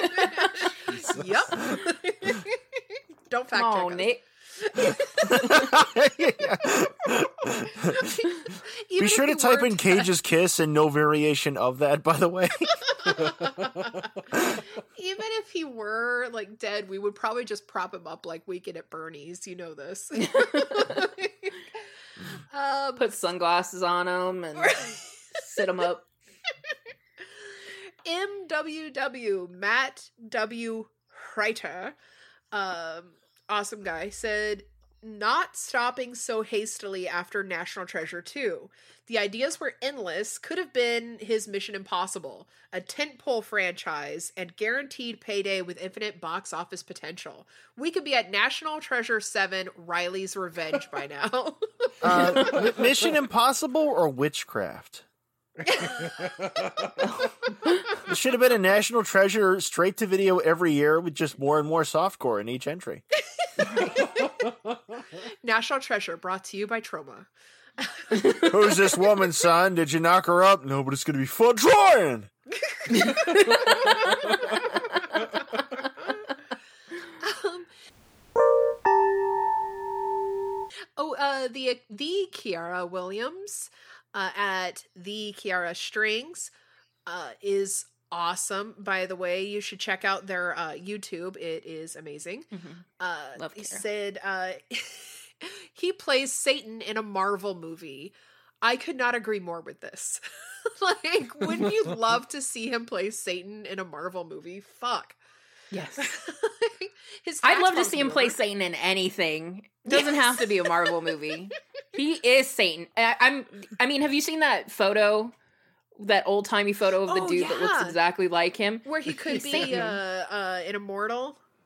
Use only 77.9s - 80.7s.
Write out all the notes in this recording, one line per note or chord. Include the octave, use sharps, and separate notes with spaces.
A#4 C5 D5
G4 A5 A#5